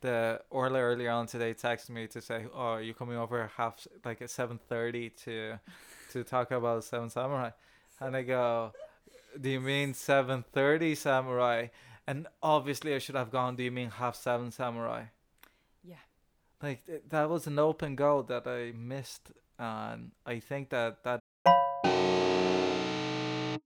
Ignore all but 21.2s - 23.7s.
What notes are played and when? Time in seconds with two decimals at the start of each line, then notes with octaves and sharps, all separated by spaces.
21.46 C#5 F5 B5
21.84 F#2 C#4 D#4 A4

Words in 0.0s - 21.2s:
The Orla earlier on today texted me to say, "Oh, are you coming over half like at seven thirty to to talk about Seven Samurai?" And I go, "Do you mean seven thirty Samurai?" And obviously I should have gone. Do you mean half seven Samurai? Yeah. Like th- that was an open goal that I missed, and I think that that